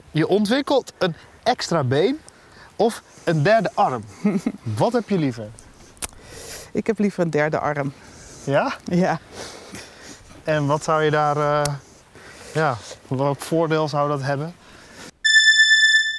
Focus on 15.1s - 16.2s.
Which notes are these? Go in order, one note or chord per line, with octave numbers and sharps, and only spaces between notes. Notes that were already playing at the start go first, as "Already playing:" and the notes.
A6